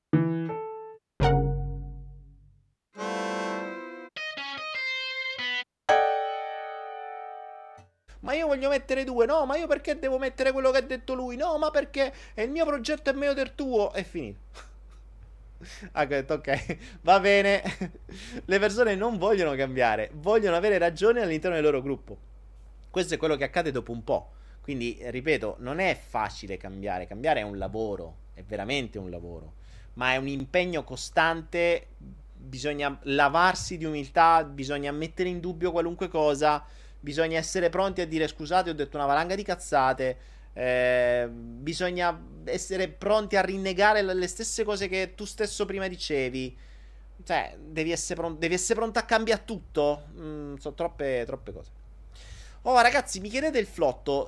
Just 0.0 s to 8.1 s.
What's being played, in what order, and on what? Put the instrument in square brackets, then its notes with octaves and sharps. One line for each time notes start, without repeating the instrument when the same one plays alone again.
[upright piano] E3
A4
[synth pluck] G1 C#3 A#4 F#5
[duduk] G3 [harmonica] A3 [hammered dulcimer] B3 F4 C#5 [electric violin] E4 C5
[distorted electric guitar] D#5
C#4
D#5
C5
B3
[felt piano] A4 D5 D#5 F#5 G5 G#6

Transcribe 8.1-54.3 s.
Ma io voglio mettere due, no, ma io perché devo mettere quello che ha detto lui? No, ma perché il mio progetto è meglio del tuo? È finito. Ha detto ok, va bene. Le persone non vogliono cambiare, vogliono avere ragione all'interno del loro gruppo. Questo è quello che accade dopo un po'. Quindi, ripeto, non è facile cambiare. Cambiare è un lavoro, è veramente un lavoro. Ma è un impegno costante. Bisogna lavarsi di umiltà, bisogna mettere in dubbio qualunque cosa. Bisogna essere pronti a dire scusate, ho detto una valanga di cazzate. Eh, bisogna essere pronti a rinnegare le stesse cose che tu stesso prima dicevi. Cioè, devi essere, pron- devi essere pronto a cambiare tutto. Mm, sono troppe, troppe cose. Oh, ragazzi, mi chiedete il flotto.